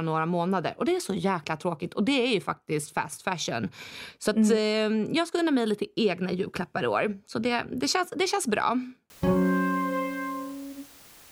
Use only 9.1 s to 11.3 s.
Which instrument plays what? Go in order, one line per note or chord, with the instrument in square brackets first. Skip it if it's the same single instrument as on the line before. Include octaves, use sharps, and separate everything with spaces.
[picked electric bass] F#3 [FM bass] C#4 [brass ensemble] C5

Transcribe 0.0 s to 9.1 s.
några månader. Och det är så jäkla tråkigt. Och det är ju faktiskt fast fashion. Så att, mm. eh, jag ska unna mig lite egna julklappar i år. Så det, det, känns, det känns bra.